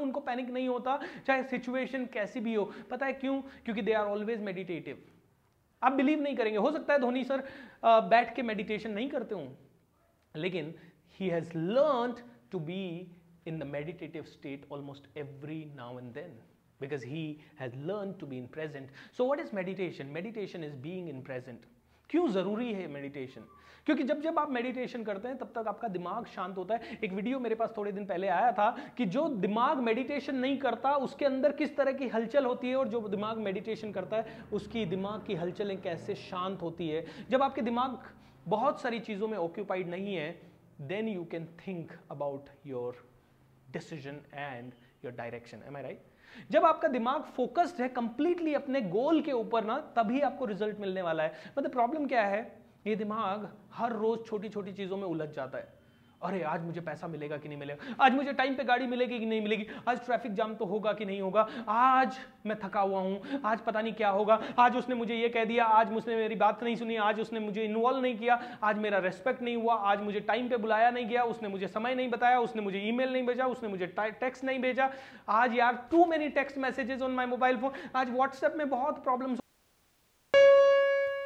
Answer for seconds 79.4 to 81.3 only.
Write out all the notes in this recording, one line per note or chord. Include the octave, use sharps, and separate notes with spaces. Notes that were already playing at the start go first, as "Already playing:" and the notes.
C#5